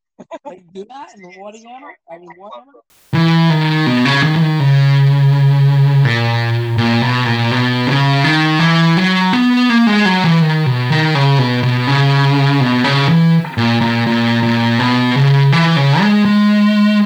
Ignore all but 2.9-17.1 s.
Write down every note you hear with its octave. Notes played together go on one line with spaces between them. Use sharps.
E3
D#3
B2
C#3
D#3
E3
D#3
C#3
A#2
A#2
B2
A#2
B2
C#3
D#3
E3
F#3
B3
A#3
G#3
F#3
E3
D#3
B2
D#3
C#3
B2
B2
C#3
B2
C#3
E3
A#2
A#2
A#2
A#2
B2
C#3
E3
C#3
G#3
G#3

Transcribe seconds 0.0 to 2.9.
They do that in the Warhammer. I mean, Warhammer.